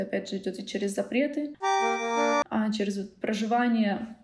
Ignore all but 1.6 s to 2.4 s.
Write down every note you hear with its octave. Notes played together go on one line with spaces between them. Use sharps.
G4 A#5 D6
A#3
A#3
D4